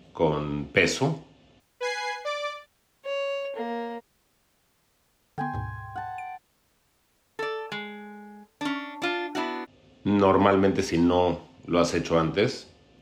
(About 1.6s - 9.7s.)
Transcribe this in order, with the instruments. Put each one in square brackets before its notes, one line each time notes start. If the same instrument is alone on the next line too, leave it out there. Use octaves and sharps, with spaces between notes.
[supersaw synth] B4 G#5 C7
D5 D6
[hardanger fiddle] C#5
A#3
[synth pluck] D3 B3 [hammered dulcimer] G5 G#5 C6
[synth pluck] D2 G#2 B2
[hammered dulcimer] F#5 A5
[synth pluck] D7
[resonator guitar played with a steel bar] A4 D5
G#3
C#4 D4
D4 F4
B3 D4 E4 F#4